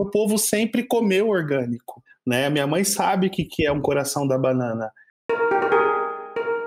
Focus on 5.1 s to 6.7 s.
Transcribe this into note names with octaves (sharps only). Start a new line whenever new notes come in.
A#4
G4
A#4
G#4
A#4